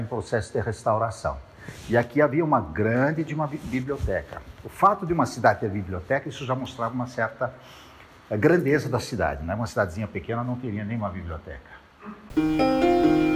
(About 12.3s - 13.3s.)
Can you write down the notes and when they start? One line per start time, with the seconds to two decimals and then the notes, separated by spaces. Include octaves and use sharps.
12.37 D#3
12.59 C4
12.82 F4
13.03 D#3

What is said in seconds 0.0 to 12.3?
em processo de restauração. E aqui havia uma grande de uma biblioteca. O fato de uma cidade ter biblioteca, isso já mostrava uma certa a grandeza da cidade. Né? Uma cidadezinha pequena não teria nenhuma biblioteca.